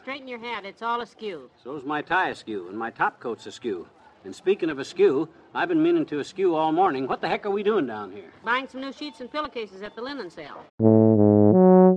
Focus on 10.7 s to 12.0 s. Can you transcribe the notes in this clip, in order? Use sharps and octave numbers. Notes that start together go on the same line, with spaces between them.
A2
G#2
F#3